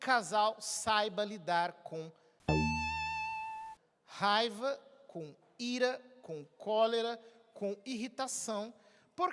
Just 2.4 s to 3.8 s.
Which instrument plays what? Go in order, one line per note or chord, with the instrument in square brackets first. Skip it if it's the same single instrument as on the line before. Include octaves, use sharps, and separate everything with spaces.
[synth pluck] D#2 [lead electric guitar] A5